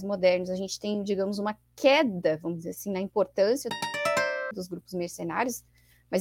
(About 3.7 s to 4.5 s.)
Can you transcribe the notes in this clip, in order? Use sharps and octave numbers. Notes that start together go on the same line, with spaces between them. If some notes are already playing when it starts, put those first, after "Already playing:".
A#5
A#5
D5
E5
C5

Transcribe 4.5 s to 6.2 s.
dos grupos mercenários, mas